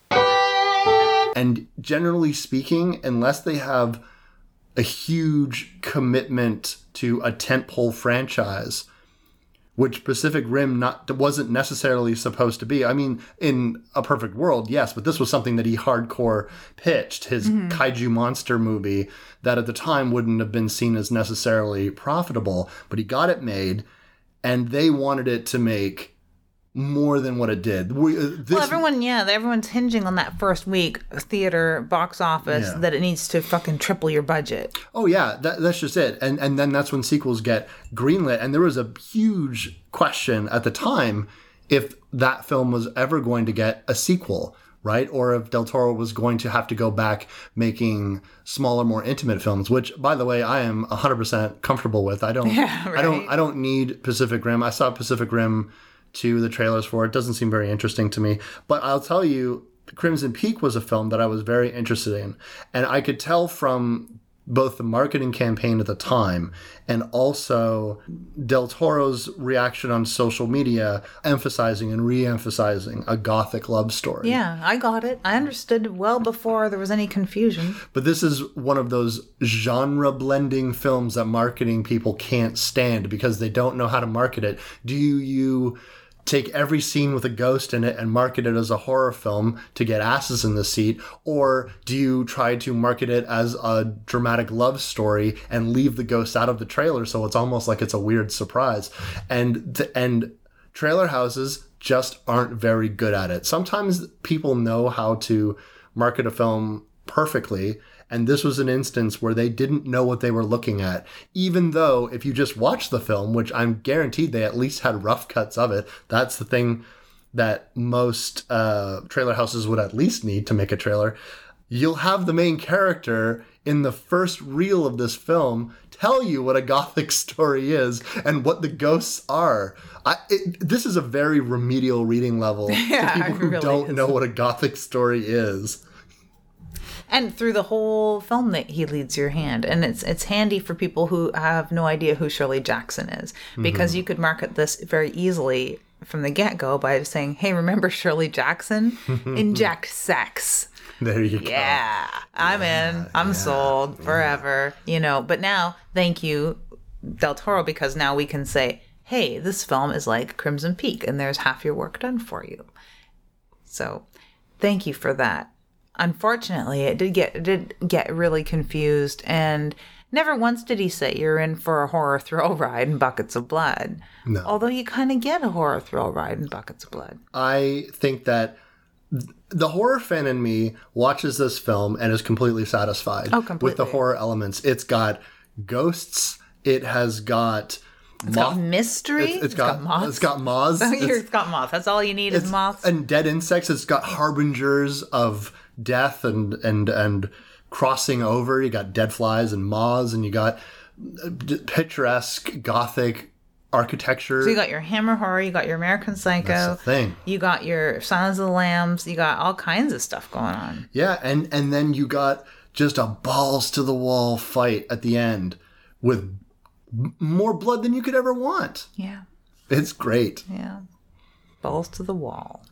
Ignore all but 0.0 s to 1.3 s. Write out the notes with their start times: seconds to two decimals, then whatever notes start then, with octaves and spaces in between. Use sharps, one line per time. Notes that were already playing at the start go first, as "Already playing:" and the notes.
0.12 F#4
0.16 G4 B4
0.86 A4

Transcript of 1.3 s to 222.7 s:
And generally speaking, unless they have a huge commitment to a tentpole franchise, which Pacific Rim not wasn't necessarily supposed to be. I mean, in a perfect world, yes, but this was something that he hardcore pitched, his mm-hmm. kaiju monster movie that at the time wouldn't have been seen as necessarily profitable, but he got it made and they wanted it to make more than what it did. We, uh, this, Well, everyone, yeah, everyone's hinging on that first week theater box office Yeah. that it needs to fucking triple your budget. Oh yeah, that, that's just it. And and then that's when sequels get greenlit. And there was a huge question at the time if that film was ever going to get a sequel, right? Or if Del Toro was going to have to go back making smaller, more intimate films. Which, by the way, I am hundred percent comfortable with. I don't. Yeah, right? I don't. I don't need Pacific Rim. I saw Pacific Rim two, the trailers for it. Doesn't seem very interesting to me. But I'll tell you, Crimson Peak was a film that I was very interested in. And I could tell from both the marketing campaign at the time and also Del Toro's reaction on social media, emphasizing and re emphasizing a gothic love story. Yeah, I got it. I understood well before there was any confusion. But this is one of those genre blending films that marketing people can't stand because they don't know how to market it. Do you take every scene with a ghost in it and market it as a horror film to get asses in the seat? Or do you try to market it as a dramatic love story and leave the ghost out of the trailer so it's almost like it's a weird surprise? And, th- and trailer houses just aren't very good at it. Sometimes people know how to market a film perfectly. And this was an instance where they didn't know what they were looking at. Even though, if you just watch the film, which I'm guaranteed they at least had rough cuts of it, that's the thing that most uh, trailer houses would at least need to make a trailer. You'll have the main character in the first reel of this film tell you what a gothic story is and what the ghosts are. I, it, this is a very remedial reading level Yeah, to people who really don't is. know what a gothic story is. And through the whole film that he leads your hand. And it's it's handy for people who have no idea who Shirley Jackson is. Mm-hmm. Because you could market this very easily from the get go by saying, Hey, remember Shirley Jackson? Inject sex. There you go. Yeah, I'm in. I'm sold forever. You know, but now, thank you, Del Toro, because now we can say, hey, this film is like Crimson Peak, and there's half your work done for you. So, thank you for that. Unfortunately, it did get it did get really confused, and never once did he say you're in for a horror thrill ride in buckets of blood. No. Although you kind of get a horror thrill ride in buckets of blood. I think that the horror fan in me watches this film and is completely satisfied Oh, completely. with the horror elements. It's got ghosts. It has got It's got mystery. It's, it's got, moths. it's got moths. It's- it's got moths. That's all you need is it's- moths. and dead insects. It's got harbingers of death and and and crossing over. You got dead flies and moths, and you got uh, picturesque gothic architecture. So you got your Hammer horror, you got your American Psycho, That's the thing. you got your Silence of the Lambs, you got all kinds of stuff going on. Yeah, and and then you got just a balls to the wall fight at the end with more blood than you could ever want. Yeah, It's great. yeah. Balls to the wall.